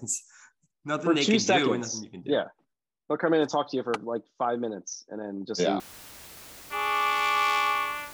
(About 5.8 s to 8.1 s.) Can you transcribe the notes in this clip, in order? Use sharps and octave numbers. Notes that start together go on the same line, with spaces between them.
D4 G#4 C#6 D6